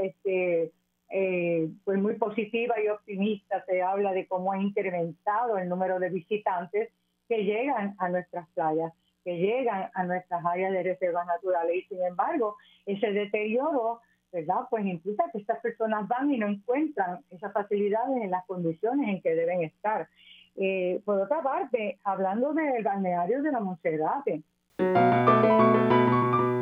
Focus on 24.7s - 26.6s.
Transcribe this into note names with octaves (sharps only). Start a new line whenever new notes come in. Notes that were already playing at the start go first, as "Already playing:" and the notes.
F#3
B2 F5
B2
A3 D6
A3
B5
B2 C#6
A3
B2 B5
B2
C#6
B2
D6
B2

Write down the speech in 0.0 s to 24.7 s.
Este, eh, pues muy positiva y optimista se habla de cómo ha incrementado el número de visitantes que llegan a nuestras playas, que llegan a nuestras áreas de reservas naturales y sin embargo ese deterioro, ¿verdad? Pues implica que estas personas van y no encuentran esas facilidades en las condiciones en que deben estar. Eh, por otra parte, hablando del balneario de la Monserrate,